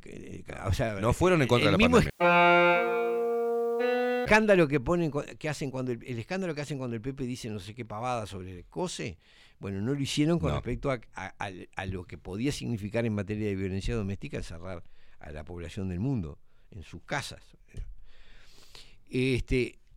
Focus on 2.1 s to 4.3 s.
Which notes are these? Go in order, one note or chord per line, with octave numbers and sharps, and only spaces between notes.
F3
A#3
B3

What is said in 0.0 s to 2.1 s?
eh, O sea, No fueron en contra el de la mismo pandemia.